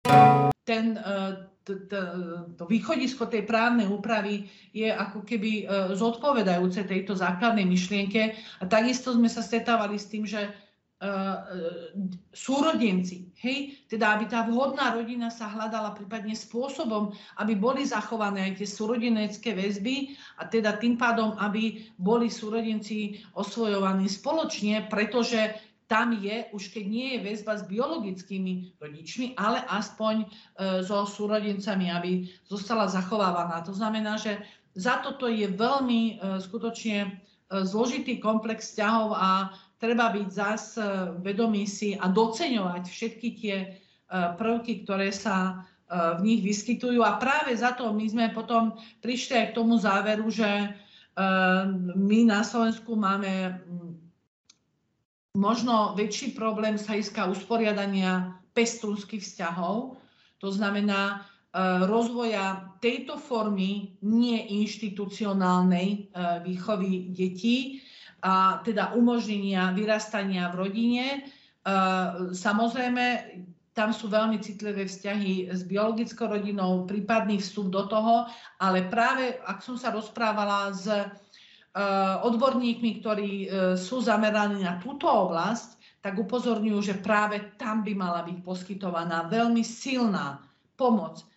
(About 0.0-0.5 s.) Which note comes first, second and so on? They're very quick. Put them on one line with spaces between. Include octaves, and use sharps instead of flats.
B3 C#3 A3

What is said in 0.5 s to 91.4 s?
ten, e, to východisko tej právnej úpravy je ako keby e, zodpovedajúce tejto základnej myšlienke. A takisto sme sa stretávali s tým, že súrodenci, hej, teda aby tá vhodná rodina sa hľadala prípadne spôsobom, aby boli zachované aj tie súrodenecké väzby a teda tým pádom, aby boli súrodenci osvojovaní spoločne, pretože tam je, už keď nie je väzba s biologickými rodičmi, ale aspoň e, so súrodencami, aby zostala zachovávaná. To znamená, že za toto je veľmi e, skutočne e, zložitý komplex vzťahov a treba byť zás vedomý si a doceňovať všetky tie prvky, ktoré sa v nich vyskytujú. A práve za to my sme potom prišli aj k tomu záveru, že my na Slovensku máme možno väčší problém z hľadiska usporiadania pestúnskych vzťahov. To znamená rozvoja tejto formy neinštitucionálnej výchovy detí, a teda umožnenia vyrastania v rodine. E, samozrejme, tam sú veľmi citlivé vzťahy s biologickou rodinou, prípadný vstup do toho, ale práve ak som sa rozprávala s e, odborníkmi, ktorí e, sú zameraní na túto oblasť, tak upozorňujú, že práve tam by mala byť poskytovaná veľmi silná pomoc